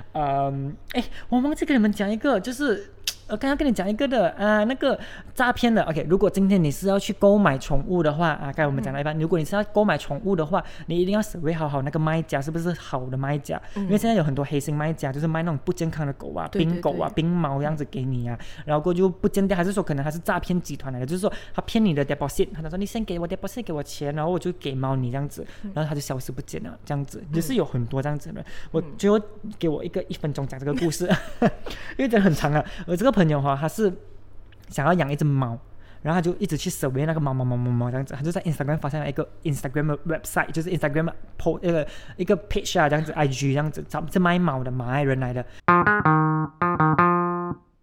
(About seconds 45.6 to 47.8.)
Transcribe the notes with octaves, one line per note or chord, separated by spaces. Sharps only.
F3
G#3
D#3
F3
D#3
F3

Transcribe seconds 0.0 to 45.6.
嗯，哎，我忘记给你们讲一个，就是呃，刚刚跟你讲一个的啊，那个诈骗的。OK，如果今天你是要去购买宠物的话啊，刚才我们讲了一半，如果你是要购买宠物的话，你一定要审备好好那个卖家是不是好的卖家，因为现在有很多黑心卖家，就是卖那种不健康的狗啊、对对病狗啊、冰猫这样子给你啊，然后过就不见掉，还是说可能他是诈骗集团来的，就是说他骗你的 deposit，他说你先给我 deposit 给我钱，然后我就给猫你这样子，然后他就消失不见了，这样子也是有很多这样子的人。我最后给我一个一分钟讲这个故事，因为真的很长啊。我这个朋友哈，他是想要养一只猫。然后他就一直去搜那个猫猫猫猫猫这样子，他就在 Instagram 发现了一个 Instagram website，就是 Instagram po 那个一个 page 啊，这样子 IG 这样子，找是卖猫的马来人来的，